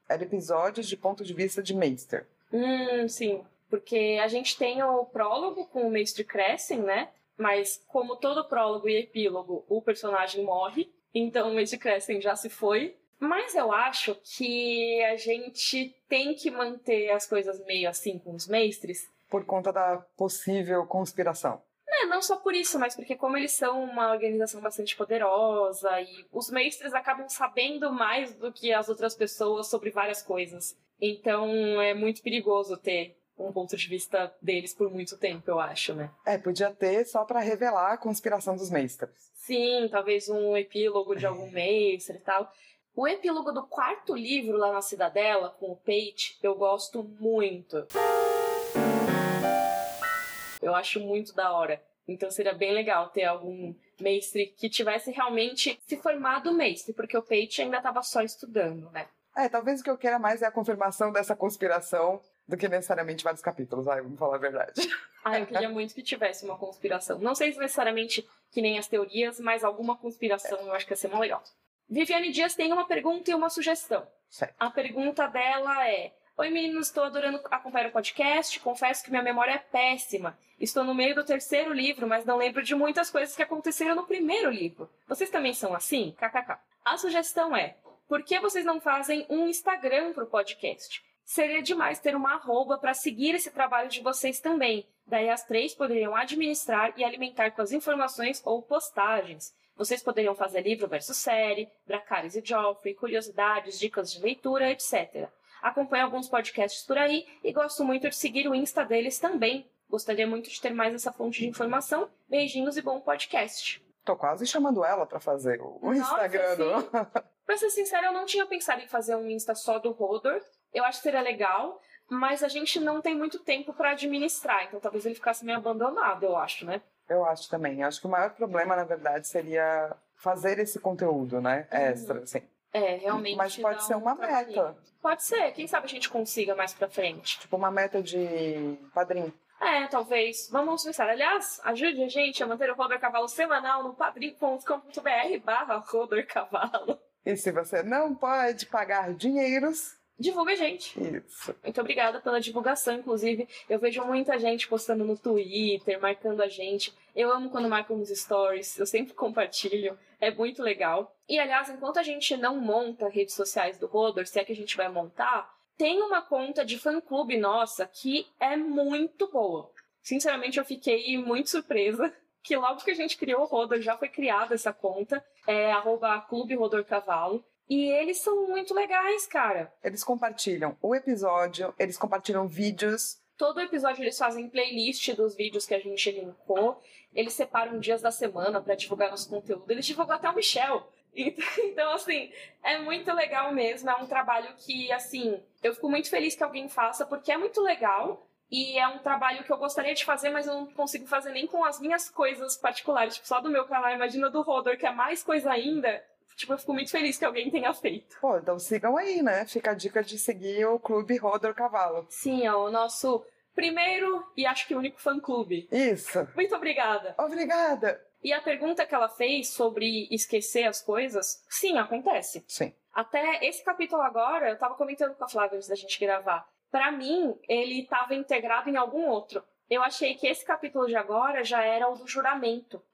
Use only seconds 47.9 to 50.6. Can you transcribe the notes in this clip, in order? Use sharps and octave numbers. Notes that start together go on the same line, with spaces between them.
G4 G#4 A#4 F5 A5
D3 A3 A#3 C#4 D4 F#4
D#3 F#3 C4
D5 F5 G5
E6 F#6 A#6 B6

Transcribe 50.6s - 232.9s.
Eu acho muito da hora. Então seria bem legal ter algum mestre que tivesse realmente se formado mestre, porque o Pate ainda estava só estudando, né? É, talvez o que eu queira mais é a confirmação dessa conspiração do que necessariamente vários capítulos, vai, vamos falar a verdade. Ah, eu queria muito que tivesse uma conspiração. Não sei se necessariamente que nem as teorias, mas alguma conspiração eu acho que ia ser mó legal. Viviane Dias tem uma pergunta e uma sugestão. Certo. A pergunta dela é: Oi meninos, estou adorando acompanhar o podcast. Confesso que minha memória é péssima. Estou no meio do terceiro livro, mas não lembro de muitas coisas que aconteceram no primeiro livro. Vocês também são assim? KKK. A sugestão é: por que vocês não fazem um Instagram pro podcast? Seria demais ter uma arroba para seguir esse trabalho de vocês também. Daí as três poderiam administrar e alimentar com as informações ou postagens. Vocês poderiam fazer livro versus série, Dracarys e Joffrey, curiosidades, dicas de leitura, etc. Acompanho alguns podcasts por aí e gosto muito de seguir o Insta deles também. Gostaria muito de ter mais essa fonte de informação. Beijinhos e bom podcast. Tô quase chamando ela pra fazer o, Nossa, Instagram do. Pra ser sincera, eu não tinha pensado em fazer um Insta só do Rodor. Eu acho que seria legal, mas a gente não tem muito tempo pra administrar, então talvez ele ficasse meio abandonado, eu acho, né? Eu acho também. Acho que o maior problema, na verdade, seria fazer esse conteúdo, né? Uhum. Extra, assim. É, realmente. Mas pode ser um uma meta. Pode ser, quem sabe a gente consiga mais pra frente. Tipo, uma meta de padrinho. É, talvez. Vamos pensar. Aliás, ajude a gente a manter o Rodor Cavalo semanal no padrim.com.br barra Rodor Cavalo. E se você não pode pagar dinheiros, Divulga a gente. isso. Muito obrigada pela divulgação, inclusive. Eu vejo muita gente postando no Twitter, marcando a gente. Eu amo quando marcam nos stories, eu sempre compartilho. É muito legal. E, aliás, enquanto a gente não monta redes sociais do Rodor, se é que a gente vai montar, tem uma conta de fã-clube nossa que é muito boa. Sinceramente, eu fiquei muito surpresa que logo que a gente criou o Rodor, já foi criada essa conta. É arroba Clube Rodor Cavalo. E eles são muito legais, cara. Eles compartilham o episódio, eles compartilham vídeos. Todo episódio eles fazem playlist dos vídeos que a gente linkou. Eles separam dias da semana pra divulgar nosso conteúdo. Eles divulgam até o Michel. Então, assim, é muito legal mesmo. É um trabalho que, assim, eu fico muito feliz que alguém faça, porque é muito legal. E é um trabalho que eu gostaria de fazer, mas eu não consigo fazer nem com as minhas coisas particulares. Tipo, só do meu canal, imagina do Rodor, que é mais coisa ainda. Tipo, eu fico muito feliz que alguém tenha feito. Pô, então sigam aí, né? Fica a dica de seguir o Clube Rodor Cavalo. Sim, é o nosso primeiro e acho que único fã-clube. Isso. Muito obrigada. Obrigada. E a pergunta que ela fez sobre esquecer as coisas, sim, acontece. Sim. Até esse capítulo agora, eu tava comentando com a Flávia antes da gente gravar. Para mim, ele estava integrado em algum outro. Eu achei que esse capítulo de agora já era o do juramento.